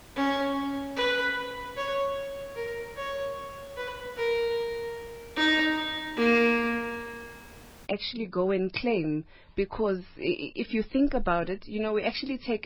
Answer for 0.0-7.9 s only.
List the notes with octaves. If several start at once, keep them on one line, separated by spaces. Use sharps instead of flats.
C#4
B4
C#5
A#4
C#5
B4
A#4
D#4
A#3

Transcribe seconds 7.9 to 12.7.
actually go and claim because if you think about it you know we actually take